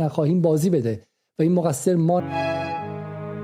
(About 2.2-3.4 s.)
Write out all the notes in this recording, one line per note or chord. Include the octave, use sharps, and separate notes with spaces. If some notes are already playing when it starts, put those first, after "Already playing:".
Already playing: F#2 C#3 E3
E5 G#5
G#2 D#3 G#3